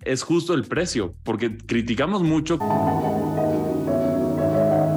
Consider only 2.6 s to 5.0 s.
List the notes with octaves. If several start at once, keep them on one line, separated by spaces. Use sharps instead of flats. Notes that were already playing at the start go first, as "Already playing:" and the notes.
Already playing: A2 G#3 F#5 A5
E3 F#5 A5
D#2 F#5 A5
G#3 D#5 F#5
D#3
D#2 D#5 F#5
F#3
C#3
E2 C#5 E5
F#3
D#3
G#2 C#5 E5
G#3 C#5 E5
D#3 D#5 F#5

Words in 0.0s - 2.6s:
es justo el precio, porque criticamos mucho